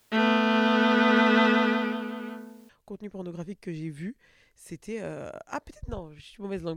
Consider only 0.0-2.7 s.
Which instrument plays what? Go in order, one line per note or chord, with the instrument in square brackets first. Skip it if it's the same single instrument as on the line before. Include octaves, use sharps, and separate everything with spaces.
[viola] A3 B3